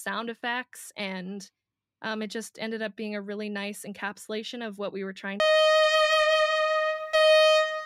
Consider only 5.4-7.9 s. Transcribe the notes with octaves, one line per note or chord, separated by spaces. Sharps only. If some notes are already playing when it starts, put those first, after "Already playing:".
Already playing: D#5
D#5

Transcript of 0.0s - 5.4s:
sound effects, and um, it just ended up being a really nice encapsulation of what we were trying